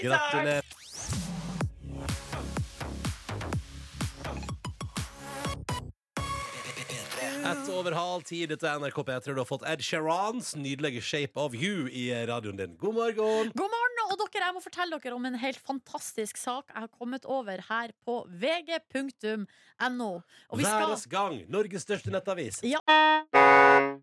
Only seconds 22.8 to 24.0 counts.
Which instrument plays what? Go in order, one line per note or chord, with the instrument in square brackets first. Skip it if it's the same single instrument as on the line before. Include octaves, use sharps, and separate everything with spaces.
[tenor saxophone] D#4
[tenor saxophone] C#3 [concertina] G#4 B4 F#5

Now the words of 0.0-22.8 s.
Gratulerer. Ett over halv ti, dette er NRK P3. Du har fått Ed Sherans nydelige Shape of You i radioen din. God morgen! God morgen, og dere, jeg må fortelle dere om en helt fantastisk sak jeg har kommet over her på vg.no. Og vi skal, Verdens gang! Norges største nettavis. Ja.